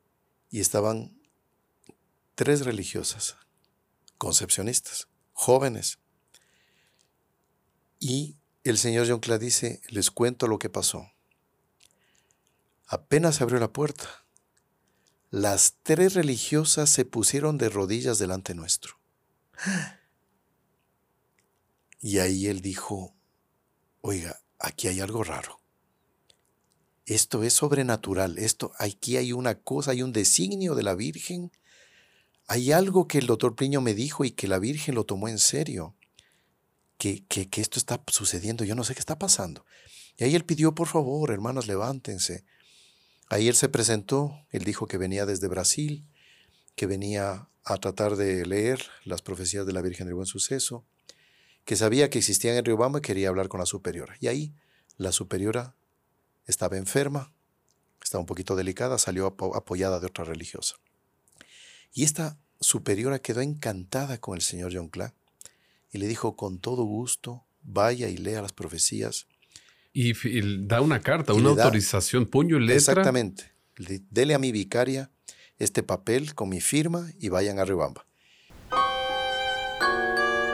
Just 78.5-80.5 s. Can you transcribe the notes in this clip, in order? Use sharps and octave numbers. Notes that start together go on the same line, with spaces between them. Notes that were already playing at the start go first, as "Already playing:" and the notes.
C5 G5 C#6 D#6
G#4
A#2 F#4 C#6 D6 F#6 G#6
D5 G#6